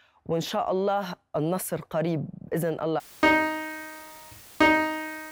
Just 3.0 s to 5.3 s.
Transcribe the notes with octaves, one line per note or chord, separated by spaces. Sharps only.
D#4
D#4